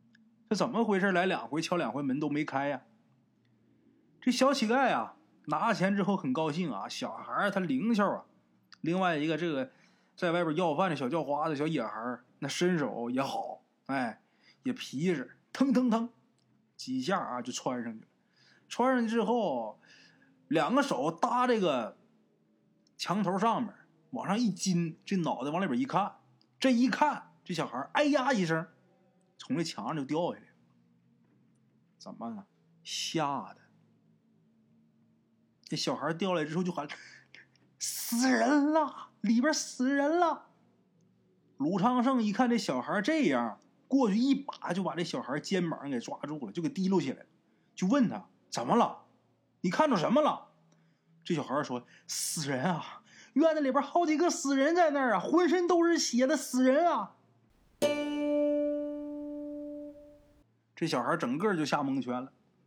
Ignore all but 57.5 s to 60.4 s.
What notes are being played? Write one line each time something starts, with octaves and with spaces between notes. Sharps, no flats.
D4 D5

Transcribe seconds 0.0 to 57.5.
这怎么回事？来两回敲两回门都没开呀！这小乞丐啊，拿了钱之后很高兴啊，小孩他灵巧啊。另外一个这个在外边要饭的小叫花子、小野孩那身手也好，哎，也皮实，腾腾腾，几下啊就穿上去了。穿上去之后，两个手搭这个墙头上面。往上一金，这脑袋往里边一看，这一看，这小孩哎呀一声，从这墙上就掉下来。怎么了？吓的！这小孩掉下来之后就喊：“死人了！里边死人了！”鲁昌盛一看这小孩这样，过去一把就把这小孩肩膀给抓住了，就给提溜起来了，就问他怎么了？你看着什么了？这小孩说：“死人啊！”院子里边好几个死人在那儿啊，浑身都是血的死人啊！